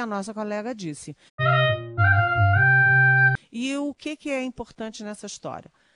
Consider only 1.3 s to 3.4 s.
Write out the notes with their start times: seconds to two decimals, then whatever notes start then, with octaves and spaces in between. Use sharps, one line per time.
1.39 C3 D#5
1.46 F5
1.53 D#5
1.69 A#2
1.97 G2 F5
2.04 G5
2.13 A#2 F5
2.27 F5
2.36 G2
2.56 C3 G5
2.86 C3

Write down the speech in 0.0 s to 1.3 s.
a nossa colega disse.